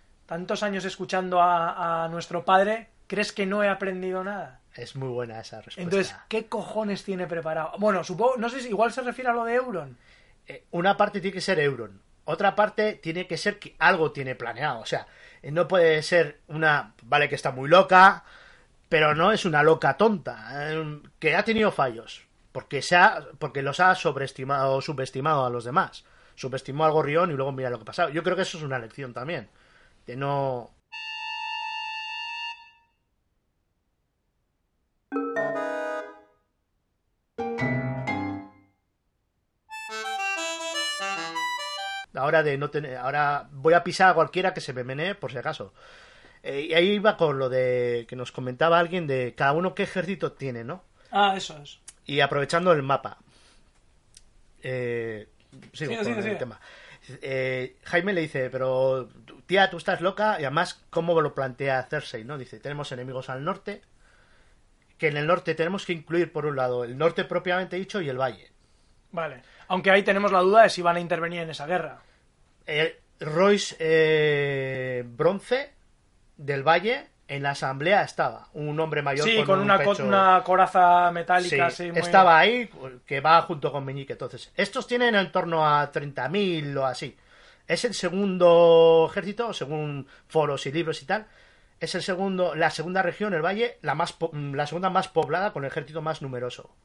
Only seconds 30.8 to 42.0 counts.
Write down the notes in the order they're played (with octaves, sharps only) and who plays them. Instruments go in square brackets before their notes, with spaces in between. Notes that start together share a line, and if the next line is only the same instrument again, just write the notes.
[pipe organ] A5 A#5
[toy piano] C#4 A#4
[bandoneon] D3 G#3 [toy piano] E5
[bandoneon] D#4 G#4 B4
[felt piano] A#3 G5
B1 C3 B6 C#7
G2 C4 G#5 C7
[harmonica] A5
A3
G5
G4
E4
E4
D5
G3
E3
B5
D5
G5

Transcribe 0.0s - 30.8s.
tantos años escuchando a, a nuestro padre, ¿crees que no he aprendido nada? Es muy buena esa respuesta. Entonces, ¿qué cojones tiene preparado? Bueno, supongo, no sé si igual se refiere a lo de Euron. Eh, una parte tiene que ser Euron. Otra parte tiene que ser que algo tiene planeado. O sea, eh, no puede ser una. Vale, que está muy loca, pero no es una loca tonta. eh, que ha tenido fallos. Porque, se ha, porque los ha sobreestimado o subestimado a los demás. Subestimó al gorrión y luego mira lo que ha pasado. Yo creo que eso es una lección también. De no.